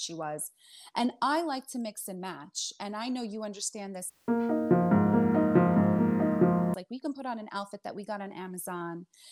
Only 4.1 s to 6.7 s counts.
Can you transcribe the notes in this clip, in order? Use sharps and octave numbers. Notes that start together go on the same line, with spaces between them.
A#3
D#4
F3
G#2
A#3
D#4
F3
G#2
A#3
D#4
F3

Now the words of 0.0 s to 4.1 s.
she was. And I like to mix and match. And I know you understand this.